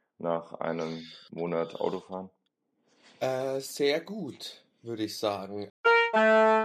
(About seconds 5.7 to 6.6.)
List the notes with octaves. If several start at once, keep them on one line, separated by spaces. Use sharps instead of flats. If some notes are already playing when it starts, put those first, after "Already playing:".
A#4
A3